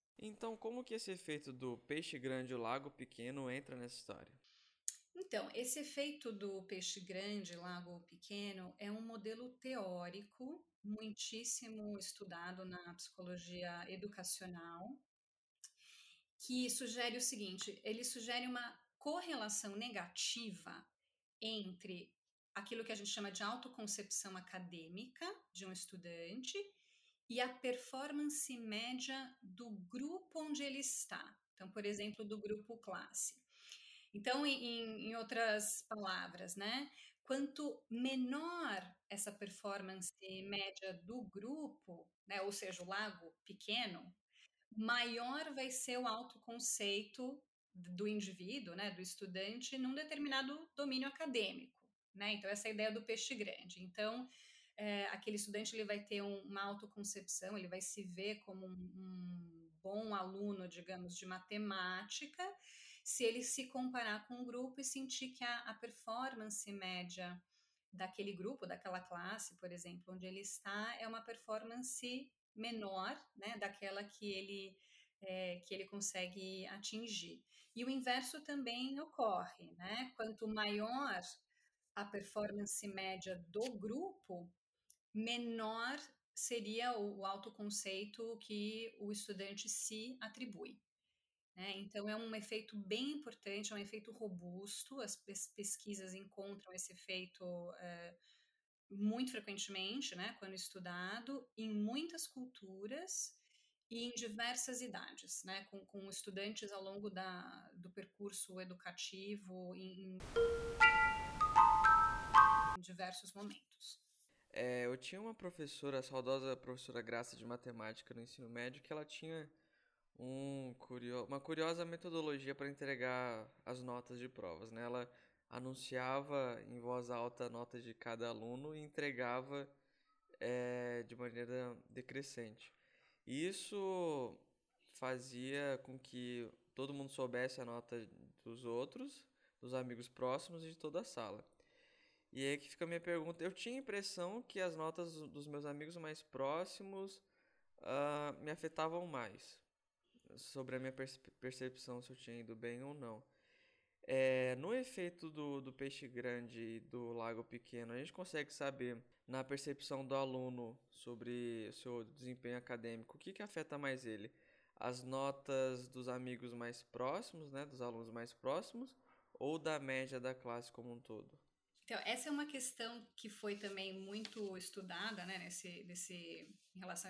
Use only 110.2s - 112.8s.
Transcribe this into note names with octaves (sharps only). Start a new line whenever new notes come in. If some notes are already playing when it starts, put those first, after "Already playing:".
A#4
A5 F6 B6 D7 F7
D#6
A5 A#5 C6 D#6
E6 G6
A5 C6 C#6 D#6 G6